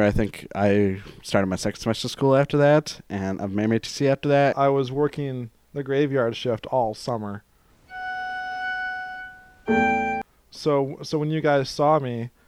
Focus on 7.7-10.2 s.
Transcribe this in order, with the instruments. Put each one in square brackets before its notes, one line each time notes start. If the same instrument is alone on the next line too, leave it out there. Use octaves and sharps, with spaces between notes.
[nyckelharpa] F#5
[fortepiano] E2 A3 [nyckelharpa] G5